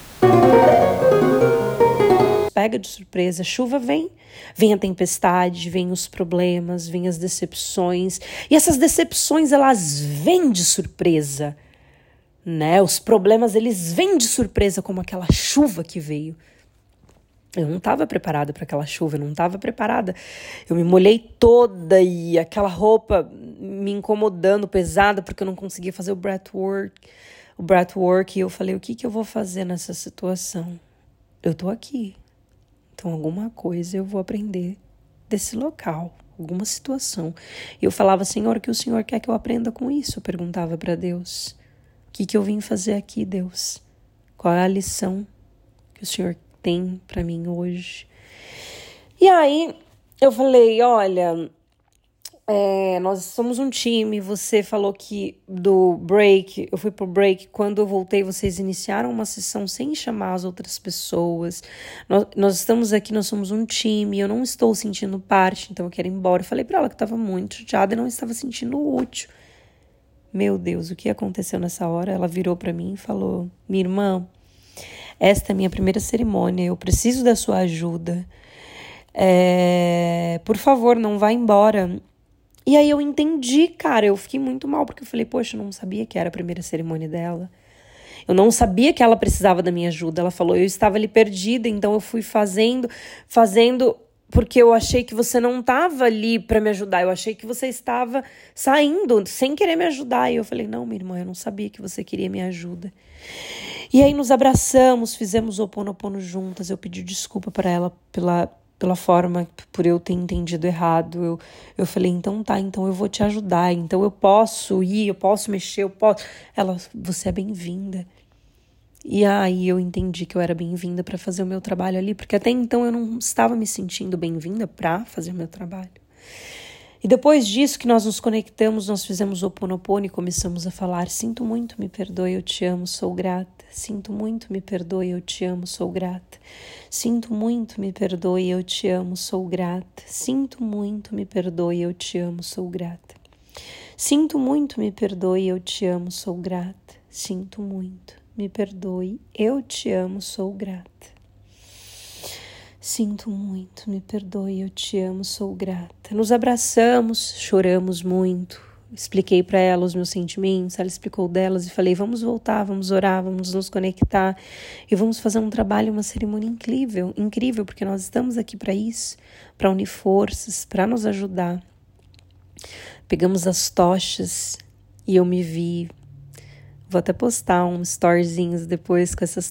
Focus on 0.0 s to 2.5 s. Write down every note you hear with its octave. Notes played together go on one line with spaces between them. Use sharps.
A#2 F#4
F4
C4 F#4
A#4
F#2 F#5
D#5
F5
F#3 C#5
D#3 C5
G#4
C4 F#4
G#4
C3 A#4
G#3
F2 A#4
G#3 G#4
F#4
F#2 G#4